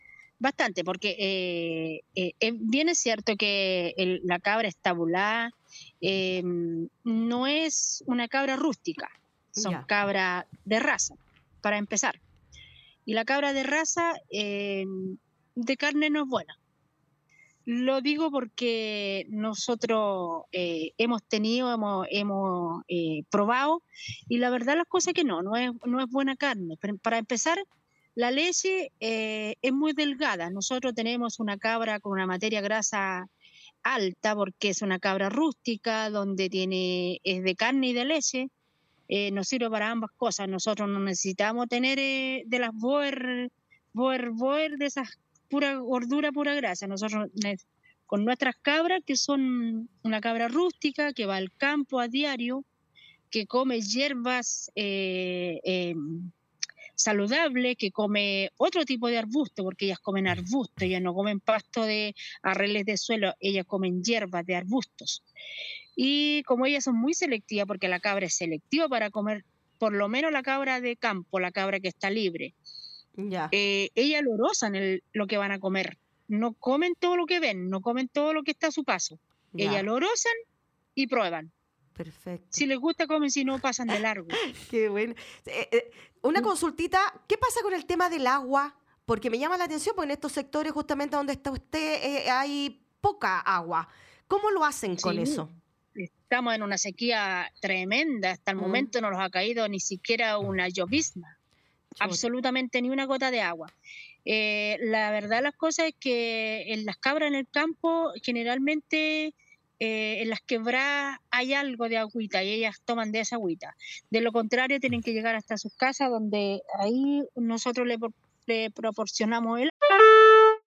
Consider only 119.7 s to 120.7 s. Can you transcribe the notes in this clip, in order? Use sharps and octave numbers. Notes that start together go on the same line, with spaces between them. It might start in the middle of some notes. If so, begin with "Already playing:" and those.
D5
G4
A4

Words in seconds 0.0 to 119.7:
Bastante, porque eh, eh, bien es cierto que la cabra estabulada eh, no es una cabra rústica, son cabras de raza, para empezar. Y la cabra de raza eh, de carne no es buena. Lo digo porque nosotros eh, hemos tenido, hemos, hemos eh, probado y la verdad las cosas que no, no es, no es buena carne. Para empezar, La leche eh, es muy delgada. Nosotros tenemos una cabra con una materia grasa alta porque es una cabra rústica donde tiene es de carne y de leche. Nos sirve para ambas cosas. Nosotros no necesitamos tener de las boer, boer, boer, de esas pura gordura, pura grasa. Nosotros con nuestras cabras, que son una cabra rústica que va al campo a diario, que come hierbas eh, em, saludables, que come otro tipo de arbusto, porque ellas comen arbusto, ellas no comen pasto de arreles de suelo, ellas comen hierbas de arbustos. Y como ellas son muy selectivas, porque la cabra es selectiva para comer, por lo menos la cabra de campo, la cabra que está libre, ya. Eh, ellas lo lo que van a comer. No comen todo lo que ven, no comen todo lo que está a su paso. Ellas lo y prueban. Perfecto. Si les gusta, comen, si no, pasan de largo. Qué bueno. Eh, eh, una consultita, ¿qué pasa con el tema del agua? Porque me llama la atención, porque en estos sectores justamente donde está usted eh, hay poca agua. ¿Cómo lo hacen con eso? Estamos en una sequía tremenda. Hasta el mm. momento no nos ha caído ni siquiera una llovizna. Absolutamente ni una gota de agua. la verdad las cosas es que en las cabras en el campo generalmente eh, en las quebradas hay algo de agüita y ellas toman de esa agüita. De lo contrario, tienen que llegar hasta sus casas donde ahí nosotros le, proporcionamos el